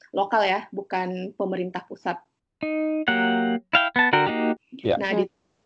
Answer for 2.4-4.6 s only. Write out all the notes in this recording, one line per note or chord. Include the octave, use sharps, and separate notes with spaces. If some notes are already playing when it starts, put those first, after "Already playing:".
D#4
F#3 A#3 G4 F#5
E4 F5 G5
B3 A5
D3 F#4 A#4 G5
A#3 D#4 F#4 G4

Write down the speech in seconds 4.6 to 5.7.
Ya. Nah,